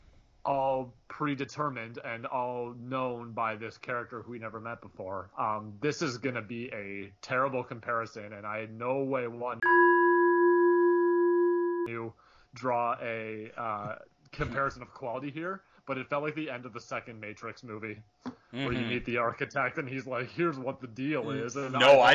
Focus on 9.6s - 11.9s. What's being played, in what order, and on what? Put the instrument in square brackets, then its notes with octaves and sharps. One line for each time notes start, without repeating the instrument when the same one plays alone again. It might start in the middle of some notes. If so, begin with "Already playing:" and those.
[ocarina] F4 [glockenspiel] B5 G#6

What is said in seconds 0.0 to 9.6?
all predetermined and all known by this character who we never met before. Um, this is going to be a terrible comparison, and I in no way want